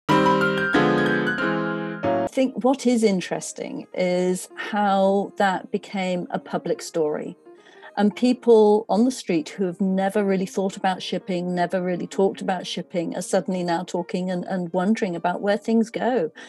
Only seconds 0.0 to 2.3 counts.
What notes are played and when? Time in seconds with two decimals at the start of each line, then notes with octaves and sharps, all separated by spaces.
0.09 D#3 G3 C4 B5
0.26 B5
0.41 F6
0.58 G6
0.73 D3 F3 G#3 B3 G#6
0.98 G#6
1.06 G6
1.27 F#6
1.38 E3 G#3 C4 F6
2.03 A2 F#3 A#3 C#4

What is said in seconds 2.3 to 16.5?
think what is interesting is how that became a public story. And people on the street who have never really thought about shipping, never really talked about shipping, are suddenly now talking and, and wondering about where things go.